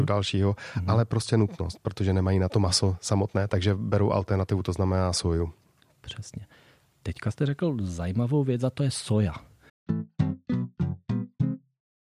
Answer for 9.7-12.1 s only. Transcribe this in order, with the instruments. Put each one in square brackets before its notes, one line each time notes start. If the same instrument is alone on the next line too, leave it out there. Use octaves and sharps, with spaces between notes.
[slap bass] G#2 E3 A3
F#2 D#3 G3 C4
B2 F#3 B3
F#2 C#3 F3
A#2 G3 B3
C3 E3 G#3 C4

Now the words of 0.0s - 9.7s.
mm. dalšího, ale prostě nutnost, protože nemají na to maso samotné, takže berou alternativu, to znamená soju. Přesně. Teďka jste řekl zajímavou věc a to je soja.